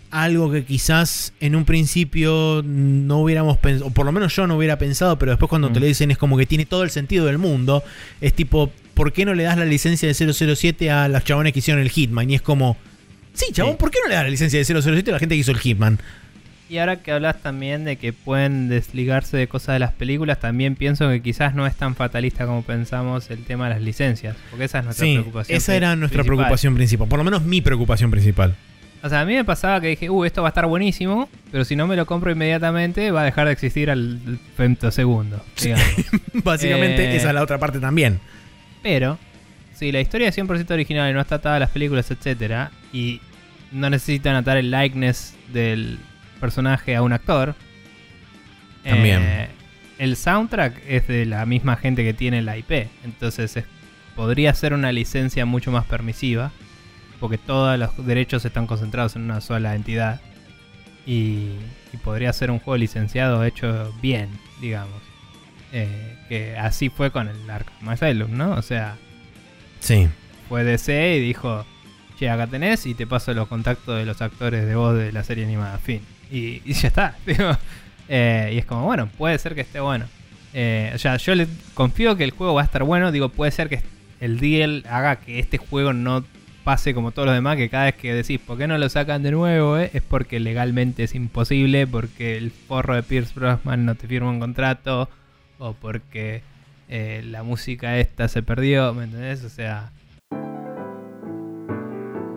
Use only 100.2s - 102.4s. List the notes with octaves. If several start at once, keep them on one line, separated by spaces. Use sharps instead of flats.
D3 A3 C4 E4 G5
G5
F#5
C5
A2 G3 C4 E4 B4
A2 E3 A3
B2 A3 D4 A4
G4
A2 F#3 B3 E4 A4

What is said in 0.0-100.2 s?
algo que quizás en un principio no hubiéramos pensado, o por lo menos yo no hubiera pensado, pero después cuando te Mm. lo dicen es como que tiene todo el sentido del mundo. Es tipo, ¿por qué no le das la licencia de 007 a los chabones que hicieron el Hitman? Y es como, sí, chabón, Sí. ¿por qué no le das la licencia de 007 a la gente que hizo el Hitman? Y ahora que hablas también de que pueden desligarse de cosas de las películas, también pienso que quizás no es tan fatalista como pensamos el tema de las licencias. Porque esa es nuestra Sí, preocupación. esa era nuestra principal. preocupación principal, por lo menos mi preocupación principal. O sea, a mí me pasaba que dije, uh, esto va a estar buenísimo, pero si no me lo compro inmediatamente va a dejar de existir al femtosegundo. digamos. Básicamente Eh, esa es la otra parte también. Pero, si la historia es 100% original y no está atada a las películas, etcétera, y no necesitan atar el likeness del personaje a un actor, También. eh, el soundtrack es de la misma gente que tiene la IP. Entonces, es- podría ser una licencia mucho más permisiva, porque todos los derechos están concentrados en una sola entidad. Y, y podría ser un juego licenciado hecho bien, digamos. Eh, que así fue con el Arkham Asylum, ¿no? O sea, Sí. fue DC y dijo, che, acá tenés y te paso los contactos de los actores de voz de la serie animada, fin. Y, y ya está. digo. Eh, y es como, bueno, puede ser que esté bueno. Eh, o sea, yo le confío que el juego va a estar bueno. Digo, puede ser que el deal haga que este juego no pase como todos los demás, que cada vez que decís, ¿por qué no lo sacan de nuevo? eh? Es porque legalmente es imposible, porque el forro de Pierce Brosnan no te firma un contrato, o porque eh, la música esta se perdió, ¿me entendés? O sea,